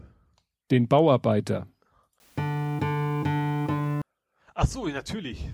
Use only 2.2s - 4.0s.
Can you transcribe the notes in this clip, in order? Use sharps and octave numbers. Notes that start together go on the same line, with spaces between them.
D3
D3
D3
D3